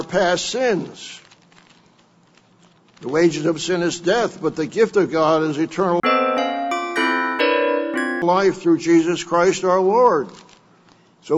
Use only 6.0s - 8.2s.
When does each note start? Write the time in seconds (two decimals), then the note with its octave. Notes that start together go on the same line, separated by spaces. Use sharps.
6.03 B3 C4 A4 B4 C5 D#5
6.37 C#4 F5
6.71 F4 D6 D7
6.96 C4 E4 A4 F#6 G6 A#6
7.39 D4 E4 A#4 B4 C#5 D5
7.94 C4 F4 G#6